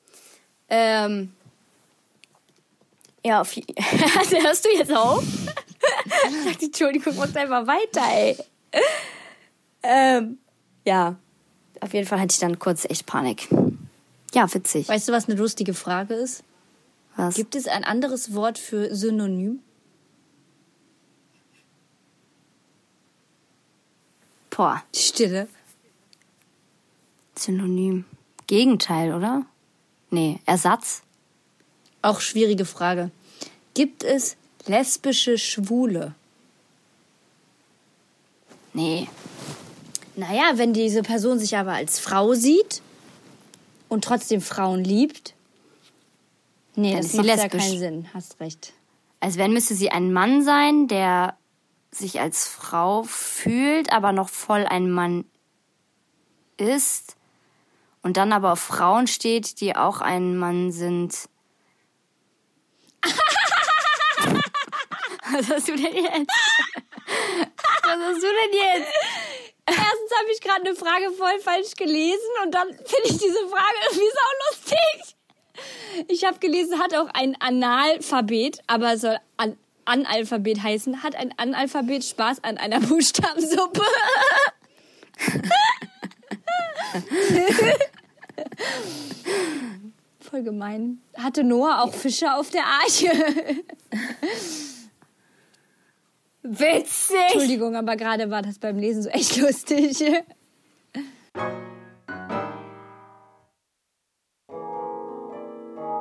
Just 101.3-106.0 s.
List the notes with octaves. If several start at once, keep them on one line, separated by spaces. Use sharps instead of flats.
A#2 F#3 C5 D#5 G#5 C#6
F#2 F#6
A2 D#3 G3 D4 G4 E6
C#3 E3 A#3
F3
C4
E4 D5
D#3 C#4 G#4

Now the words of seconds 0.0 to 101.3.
Ähm. Ja, auf, hörst du jetzt auf? Sagt, Entschuldigung, mach einfach weiter, ey. Ähm, ja. Auf jeden Fall hatte ich dann kurz echt Panik. Ja, witzig. Weißt du, was eine lustige Frage ist? Was? Gibt es ein anderes Wort für Synonym? Boah, Stille. Synonym. Gegenteil, oder? Nee, Ersatz. Auch schwierige Frage. Gibt es lesbische Schwule? Nee. Naja, wenn diese Person sich aber als Frau sieht und trotzdem Frauen liebt. Nee, Dann das macht ja lesbisch. keinen Sinn. Hast recht. Als wenn müsste sie ein Mann sein, der sich als Frau fühlt, aber noch voll ein Mann ist und dann aber auf Frauen steht, die auch ein Mann sind. Was hast du denn jetzt? Was hast du denn jetzt? Erstens habe ich gerade eine Frage voll falsch gelesen und dann finde ich diese Frage irgendwie saulustig. Ich habe gelesen, hat auch ein Analphabet, aber soll an Analphabet heißen. Hat ein Analphabet Spaß an einer Buchstabensuppe? Voll gemein. Hatte Noah auch Fische auf der Arche? Witzig! Entschuldigung, aber gerade war das beim Lesen so echt lustig.